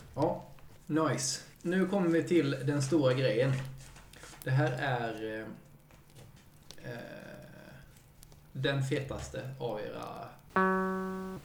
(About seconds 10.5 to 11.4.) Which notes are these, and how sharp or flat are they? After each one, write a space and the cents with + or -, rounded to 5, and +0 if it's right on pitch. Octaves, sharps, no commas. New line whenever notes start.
F#3 +30